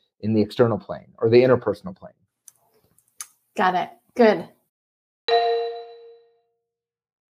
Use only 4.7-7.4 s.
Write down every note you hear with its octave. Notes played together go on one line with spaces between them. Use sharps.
A#4 F5